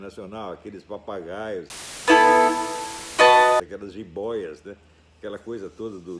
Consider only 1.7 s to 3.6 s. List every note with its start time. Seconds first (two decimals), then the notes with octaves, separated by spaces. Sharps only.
2.08 B3 E4 A4
3.19 F#4 B4 D#5 A5